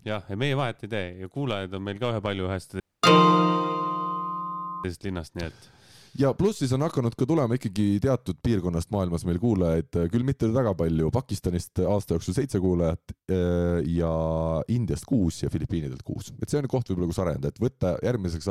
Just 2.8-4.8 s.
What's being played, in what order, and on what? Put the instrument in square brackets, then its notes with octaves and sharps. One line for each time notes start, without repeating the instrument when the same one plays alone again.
[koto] D#3 F3 F5 [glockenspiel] C6 D#6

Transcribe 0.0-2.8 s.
jah, ja meie vahet ei tee ja kuulajaid on meil ka ühe palju ühest ja